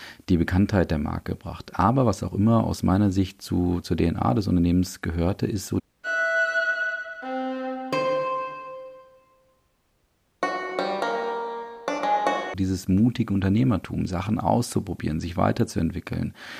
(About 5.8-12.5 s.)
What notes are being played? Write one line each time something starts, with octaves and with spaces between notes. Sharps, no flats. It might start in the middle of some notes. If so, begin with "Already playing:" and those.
E5 F#6
C4
C5
F#4
G3
A#3
D4
G#3
F#4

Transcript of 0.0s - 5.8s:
die Bekanntheit der Marke gebracht. Aber was auch immer aus meiner Sicht zu, zur DNA des Unternehmens gehörte, ist so